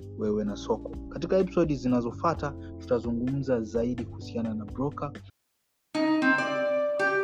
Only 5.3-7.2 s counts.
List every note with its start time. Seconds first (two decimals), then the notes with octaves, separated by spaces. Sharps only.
5.95 D#4
6.22 C4
6.38 D5
6.99 G4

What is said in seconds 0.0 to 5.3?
wewe na soko. Katika episodi zinazofata tutazungumza zaidi kuhusiana na broker.